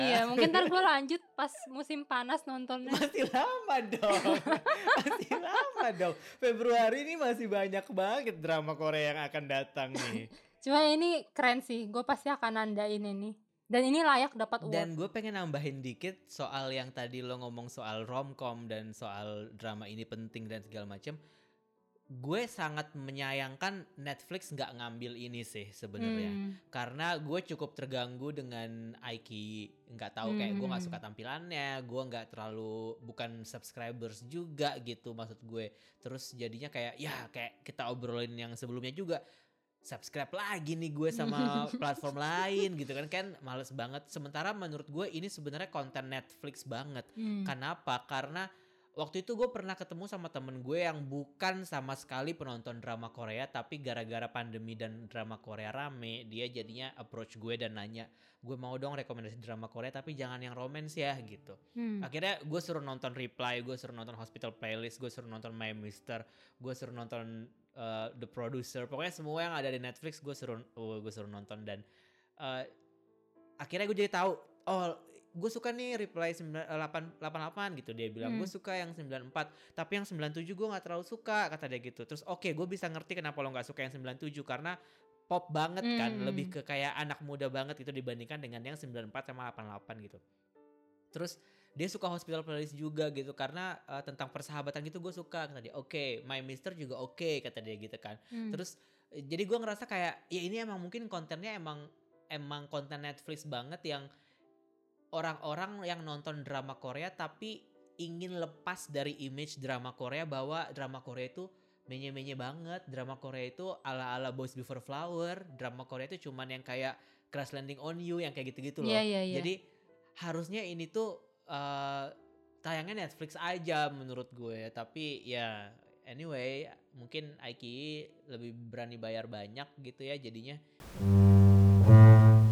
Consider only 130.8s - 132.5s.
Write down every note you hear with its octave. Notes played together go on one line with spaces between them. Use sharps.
G2
A2